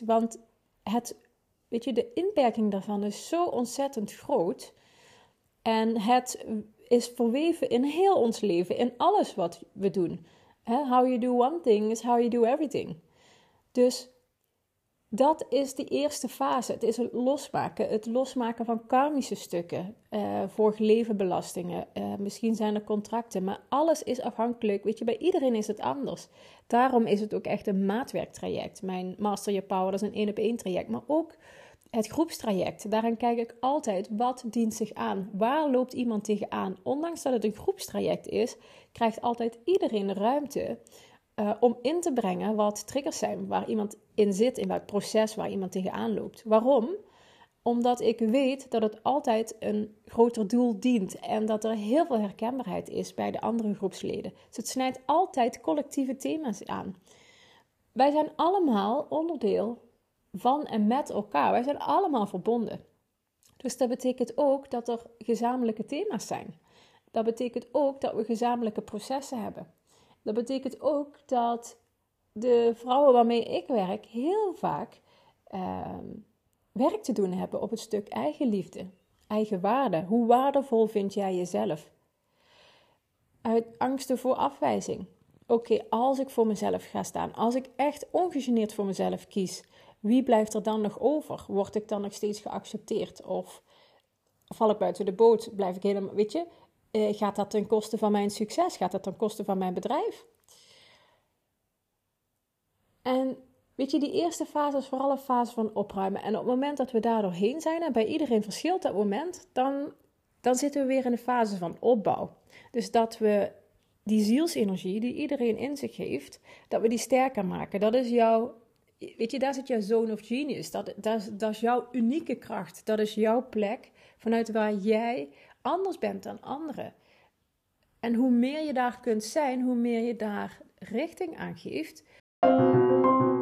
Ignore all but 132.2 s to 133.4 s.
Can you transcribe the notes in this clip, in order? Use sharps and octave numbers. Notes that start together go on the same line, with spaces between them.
C4 F5
B2
B2
C4
C4 C6
B2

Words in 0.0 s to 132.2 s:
Want het, weet je, de inperking daarvan is zo ontzettend groot. En het is verweven in heel ons leven, in alles wat we doen. How you do one thing is how you do everything. Dus dat is de eerste fase. Het is het losmaken. Het losmaken van karmische stukken. Uh, vorige levenbelastingen. Uh, misschien zijn er contracten. Maar alles is afhankelijk. Weet je, bij iedereen is het anders. Daarom is het ook echt een maatwerktraject. Mijn Master Your Power dat is een één op één traject. Maar ook het groepstraject. Daarin kijk ik altijd wat dient zich aan. Waar loopt iemand tegenaan? Ondanks dat het een groepstraject is, krijgt altijd iedereen ruimte uh, om in te brengen wat triggers zijn, waar iemand in zit, in welk proces waar iemand tegenaan loopt. Waarom? Omdat ik weet dat het altijd een groter doel dient en dat er heel veel herkenbaarheid is bij de andere groepsleden. Dus het snijdt altijd collectieve thema's aan. Wij zijn allemaal onderdeel van en met elkaar. Wij zijn allemaal verbonden. Dus dat betekent ook dat er gezamenlijke thema's zijn. Dat betekent ook dat we gezamenlijke processen hebben. Dat betekent ook dat de vrouwen waarmee ik werk heel vaak ehm, werk te doen hebben op het stuk eigen liefde, eigen waarde. Hoe waardevol vind jij jezelf? Uit angsten voor afwijzing. Oké, als ik voor mezelf ga staan, als ik echt ongegeneerd voor mezelf kies, wie blijft er dan nog over? Word ik dan nog steeds geaccepteerd? Of val ik buiten de boot? Blijf ik helemaal, weet je, eh, gaat dat ten koste van mijn succes? Gaat dat ten koste van mijn bedrijf? En weet je, die eerste fase is vooral een fase van opruimen. En op het moment dat we daar doorheen zijn, en bij iedereen verschilt dat moment, dan, dan zitten we weer in de fase van opbouw. Dus dat we die zielsenergie die iedereen in zich heeft, dat we die sterker maken. Dat is jouw, weet je, daar zit jouw zone of genius. Dat, dat, dat is jouw unieke kracht. Dat is jouw plek vanuit waar jij anders bent dan anderen. En hoe meer je daar kunt zijn, hoe meer je daar richting aan geeft,